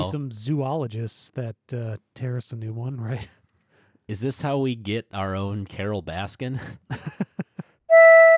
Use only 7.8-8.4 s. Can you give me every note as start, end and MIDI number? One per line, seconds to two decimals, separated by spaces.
7.90 8.35 76